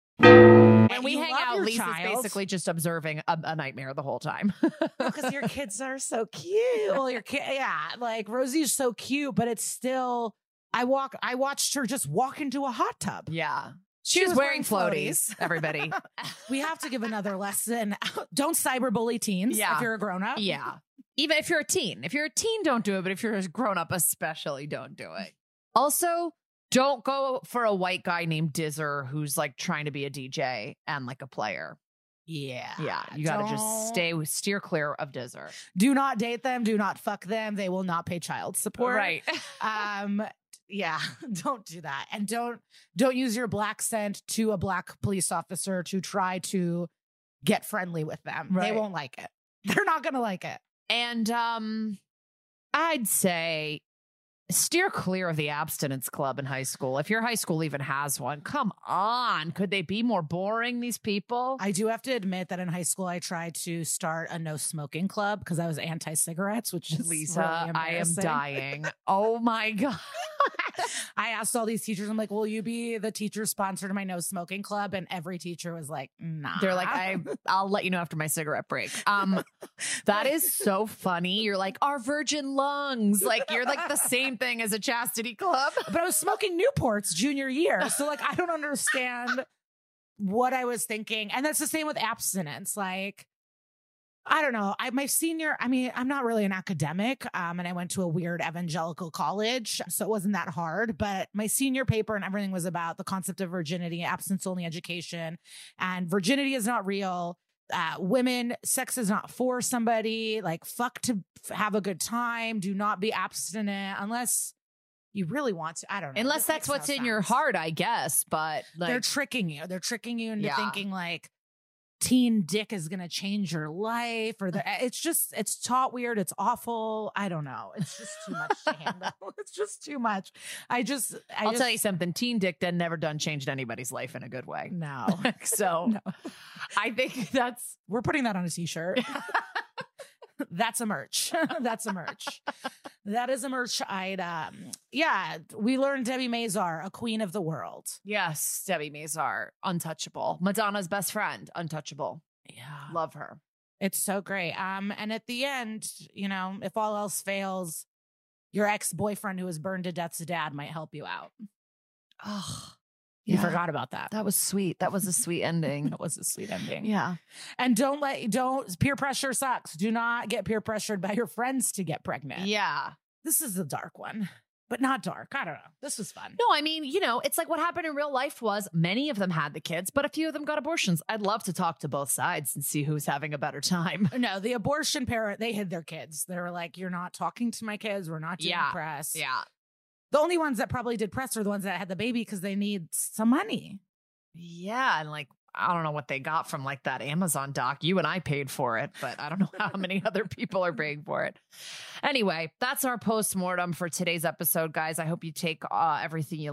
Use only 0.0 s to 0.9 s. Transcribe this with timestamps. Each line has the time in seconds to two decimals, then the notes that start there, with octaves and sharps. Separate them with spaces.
0.22 A2 D4 F4 B4 F5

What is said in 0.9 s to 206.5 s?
When we You hang out, Liza's child. basically just observing a, a nightmare the whole time. because your kids are so cute. Well, your kid, yeah, like Rosie's so cute, but it's still. I walk. I watched her just walk into a hot tub. yeah. She, She was, was wearing, wearing floaties, everybody. We have to give another lesson. Don't cyberbully teens Yeah. if you're a grown up. yeah. Even if you're a teen. If you're a teen, don't do it. But if you're a grown up, especially, don't do it. Also, don't go for a white guy named Dizzer who's like trying to be a DJ and like a player. Yeah. Yeah. You got to just stay, steer clear of Dizzer. Do not date them. Do not fuck them. They will not pay child support. Right. Um. Yeah. Don't do that, and don't don't use your black scent to a black police officer to try to get friendly with them. They won't like it. They're not gonna like it. And um I'd say steer clear of the abstinence club in high school. If your high school even has one, come on. Could they be more boring, these people? I do have to admit that in high school I tried to start a no smoking club because I was anti cigarettes, which is Liza, really I am dying. oh my God. I asked all these teachers, I'm like, will you be the teacher sponsor to my no smoking club? And every teacher was like, nah. They're like, I I'll let you know after my cigarette break. Um that is so funny. You're like, our virgin lungs. Like you're like the same thing as a chastity club. but I was smoking Newports junior year. So like I don't understand what I was thinking. And that's the same with abstinence. Like I don't know. I my senior, I mean, I'm not really an academic. Um, and I went to a weird evangelical college. So it wasn't that hard. But my senior paper and everything was about the concept of virginity, abstinence only education. And virginity is not real. uh, women, sex is not for somebody. Like, fuck to have a good time. Do not be abstinent unless you really want to. I don't know. Unless that's what's in your heart, I guess. But They're tricking you. They're tricking you into Yeah. thinking like teen dick is going to change your life or the, it's just, it's taught weird. It's awful. I don't know. It's just too much to handle. It's just too much. I just, I I'll just, tell you something. Teen dick done never done changed anybody's life in a good way. No. So No. I think that's We're putting that on a t-shirt. That's a merch. That's a merch. that is a merch item. Yeah, we learned Debbie Mazar, a queen of the world. yes, Debbie Mazar, untouchable. Madonna's best friend, untouchable. Yeah. Love her. It's so great. Um, and at the end, you know, if all else fails, your ex-boyfriend who was burned to death's dad might help you out. Oh, You forgot about that. That was sweet. That was a sweet ending. That was a sweet ending. yeah. And don't let don't peer pressure sucks. Do not get peer pressured by your friends to get pregnant. Yeah. This is a dark one, but not dark. I don't know. This was fun. No, I mean, you know, it's like what happened in real life was many of them had the kids, but a few of them got abortions. I'd love to talk to both sides and see who's having a better time. No, the abortion parent, they hid their kids. They were like, You're not talking to my kids. We're not doing Yeah. press. Yeah. The only ones that probably did press are the ones that had the baby because they need some money. Yeah. And like, I don't know what they got from like that Amazon doc. You and I paid for it, but I don't know how many other people are paying for it. Anyway, that's our post mortem for today's episode, guys. I hope you take uh, everything you